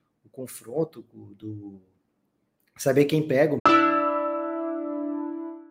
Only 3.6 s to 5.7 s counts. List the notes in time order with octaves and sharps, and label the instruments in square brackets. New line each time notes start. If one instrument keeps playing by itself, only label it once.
[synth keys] D4 E4 [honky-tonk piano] E6